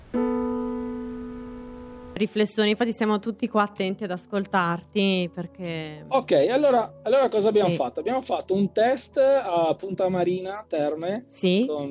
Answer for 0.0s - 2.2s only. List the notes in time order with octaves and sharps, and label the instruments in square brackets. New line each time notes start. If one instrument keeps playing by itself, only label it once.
[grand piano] B3 A4